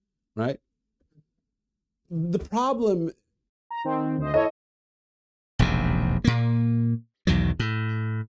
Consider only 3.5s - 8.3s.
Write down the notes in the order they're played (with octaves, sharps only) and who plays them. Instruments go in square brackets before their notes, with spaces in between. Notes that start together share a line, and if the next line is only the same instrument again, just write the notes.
[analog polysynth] A#5
D#3 C4
D2 C5 D#5
[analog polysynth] E4 A4 C#5 [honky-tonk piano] D#5
[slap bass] E1 A#1 D#2 C3
A#2 A#3
B1 E2 D#3 F#3
A2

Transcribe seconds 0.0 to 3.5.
Right? The problem,